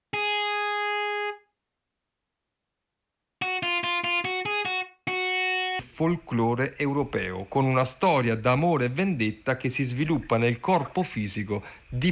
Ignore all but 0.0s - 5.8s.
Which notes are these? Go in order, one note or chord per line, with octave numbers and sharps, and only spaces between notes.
G#4
F#4
F4
F4
F4
F#4
G#4
F#4
F#4